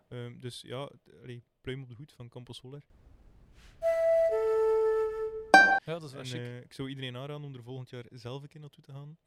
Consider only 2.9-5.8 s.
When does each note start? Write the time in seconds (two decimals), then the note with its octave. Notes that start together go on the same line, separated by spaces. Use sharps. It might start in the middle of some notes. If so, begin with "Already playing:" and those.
3.83 E5
4.31 A4
5.54 G5